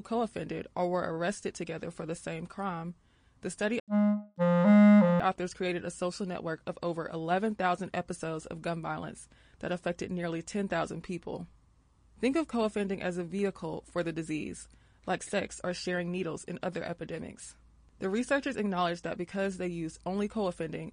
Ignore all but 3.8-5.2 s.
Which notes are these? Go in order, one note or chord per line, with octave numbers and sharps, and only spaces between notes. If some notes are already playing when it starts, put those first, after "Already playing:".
G#3
F3
G#3
F3